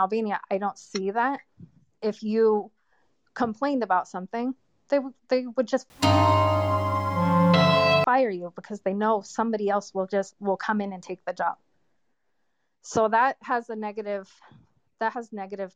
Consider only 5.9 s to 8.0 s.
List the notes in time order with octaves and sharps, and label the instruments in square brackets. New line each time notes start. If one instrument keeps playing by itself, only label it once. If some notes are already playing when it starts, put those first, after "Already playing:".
[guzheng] G2 D#4 [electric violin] C#4 C6
[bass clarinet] F3
[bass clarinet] D3 [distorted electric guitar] E5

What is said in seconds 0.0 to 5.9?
Albania, I don't see that. If you complained about something, they w- they would just